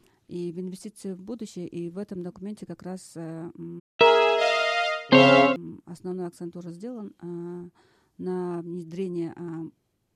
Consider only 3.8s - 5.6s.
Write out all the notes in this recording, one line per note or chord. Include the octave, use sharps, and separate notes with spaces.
G#4 A#4 E5
D#5 F5
C#3 C4 C5 C#5 E5 F5